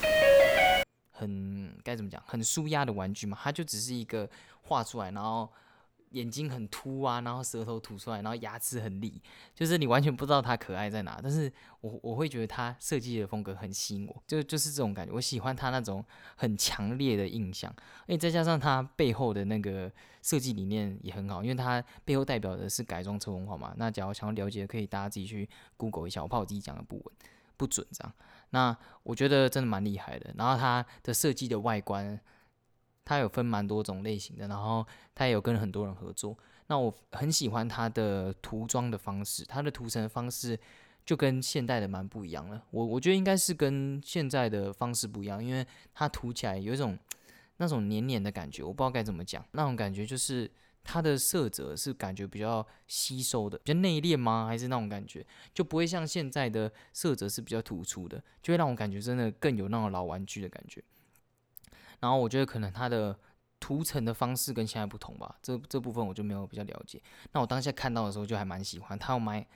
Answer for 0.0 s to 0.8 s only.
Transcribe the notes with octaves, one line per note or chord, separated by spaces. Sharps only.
D#5
C#5
E5
F#5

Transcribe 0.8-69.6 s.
很该怎么讲？很舒压的玩具嘛，它就只是一个画出来，然后眼睛很凸啊，然后舌头吐出来，然后牙齿很利，就是你完全不知道它可爱在哪。但是我我会觉得它设计的风格很吸引我，就就是这种感觉。我喜欢它那种很强烈的印象，而且再加上它背后的那个设计理念也很好，因为它背后代表的是改装车文化嘛。那假如想要了解，可以大家自己去 Google 一下，我怕我自己讲的不稳。不准这样，那我觉得真的蛮厉害的。然后它的设计的外观，它有分蛮多种类型的，然后它也有跟很多人合作。那我很喜欢它的涂装的方式，它的涂层方式就跟现代的蛮不一样了。我我觉得应该是跟现在的方式不一样，因为它涂起来有一种那种黏黏的感觉，我不知道该怎么讲，那种感觉就是。它的色泽是感觉比较吸收的，比较内敛吗？还是那种感觉就不会像现在的色泽是比较突出的，就会让我感觉真的更有那种老玩具的感觉。然后我觉得可能它的涂层的方式跟现在不同吧，这这部分我就没有比较了解。那我当下看到的时候就还蛮喜欢，他要卖